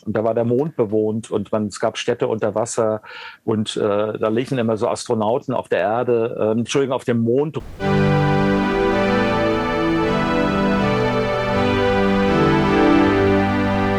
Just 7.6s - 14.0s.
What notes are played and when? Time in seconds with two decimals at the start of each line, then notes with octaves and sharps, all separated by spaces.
7.79 G2 D3 G3 G4 B4
8.54 A2 G3 B3
8.90 A4 D5
9.28 A2 E3 B3
10.02 E2 D3 G3 B3 B4 E5
10.77 B2 G3 B3 A4 D5
11.51 G2 G3 B3 G4 B4
12.25 E2 D3 G3 B3 E4 A4
12.63 D4 G4
13.00 G2 G3 B3